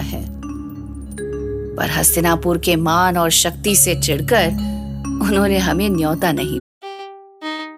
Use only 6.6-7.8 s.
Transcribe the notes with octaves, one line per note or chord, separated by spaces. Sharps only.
G4
D#4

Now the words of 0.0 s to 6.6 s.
है। पर हस्तिनापुर के मान और शक्ति से चिढ़कर उन्होंने हमें न्योता नहीं